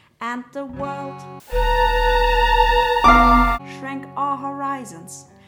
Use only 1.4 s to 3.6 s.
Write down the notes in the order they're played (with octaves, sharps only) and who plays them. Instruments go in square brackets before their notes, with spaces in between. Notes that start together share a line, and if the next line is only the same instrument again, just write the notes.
[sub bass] D#1 [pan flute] B4 [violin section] A5 A#5
[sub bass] F#1 [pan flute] B3 [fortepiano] F5 D6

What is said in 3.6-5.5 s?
shrank our horizons